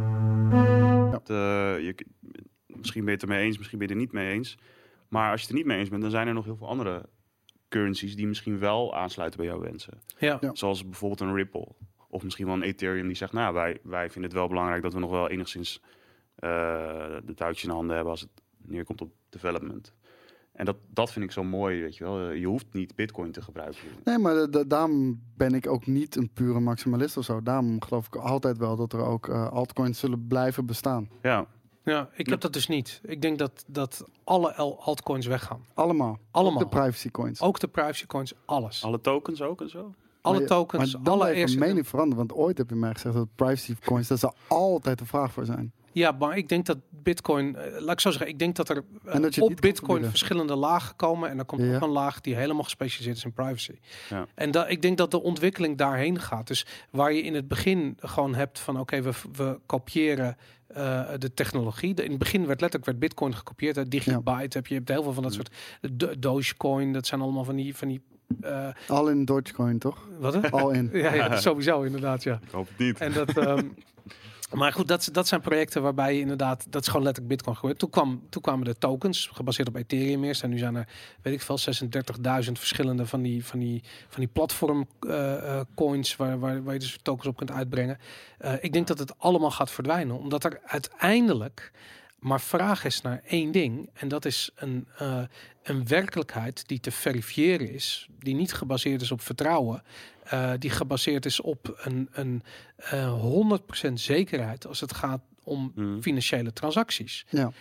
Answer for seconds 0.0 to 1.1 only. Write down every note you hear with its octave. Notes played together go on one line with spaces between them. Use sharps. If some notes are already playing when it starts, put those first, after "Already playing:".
Already playing: A2
B3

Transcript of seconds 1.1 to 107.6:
het, eh, je, misschien ben je het ermee eens, misschien ben je het er niet mee eens. Maar als je het er niet mee eens bent, dan zijn er nog heel veel andere currencies die misschien wel aansluiten bij jouw wensen. ja. Ja. Zoals bijvoorbeeld een Ripple. Of misschien wel een Ethereum die zegt, nou, wij, wij vinden het wel belangrijk dat we nog wel enigszins eh, de touwtjes in handen hebben als het neerkomt op development. En dat, dat vind ik zo mooi, weet je wel. Je hoeft niet Bitcoin te gebruiken. Nee, maar da- da- daarom ben ik ook niet een pure maximalist of zo. Daarom geloof ik altijd wel dat er ook eh, altcoins zullen blijven bestaan. Ja, ja ik heb dat dus niet. Ik denk dat, dat alle al- altcoins weggaan. Allemaal. Allemaal. Ook de privacy coins. Ook de privacy coins, alles. alle tokens ook en zo. Alle Maar je- tokens, maar dan alle even eerste... mijn mening veranderen. Want ooit heb je mij gezegd dat privacy coins, dat zal altijd een vraag voor zijn. Ja, maar ik denk dat Bitcoin, eh, laat ik zo zeggen, ik denk dat er eh, En dat je op Bitcoin verschillende lagen komen en dan komt Ja. nog een laag die helemaal gespecialiseerd is in privacy. Ja. En dat, ik denk dat de ontwikkeling daarheen gaat. Dus waar je in het begin gewoon hebt van oké, we, we kopiëren eh, de technologie. De- in het begin werd letterlijk werd Bitcoin gekopieerd. uit Digibyte heb je, je hebt heel veel van dat soort Do- Dogecoin. Dat zijn allemaal van die van die eh, Al in Dogecoin, toch? wat? hè? Al in. ja, ja, sowieso inderdaad, ja. Ik hoop het niet. En dat, ehm, maar goed, dat, dat zijn projecten waarbij je inderdaad, dat is gewoon letterlijk Bitcoin gebeurd. Toen, kwam, toen kwamen de tokens, gebaseerd op Ethereum eerst. En nu zijn er, weet ik veel, 36.000 verschillende van die, van die, van die platform eh, eh, coins waar, waar, waar je dus tokens op kunt uitbrengen. Eh, ik denk dat het allemaal gaat verdwijnen, omdat er uiteindelijk maar vraag is naar één ding. En dat is een, eh, een werkelijkheid die te verifiëren is, die niet gebaseerd is op vertrouwen, eh, die gebaseerd is op een, een eh 100% zekerheid als het gaat om Mhm. financiële transacties. Ja.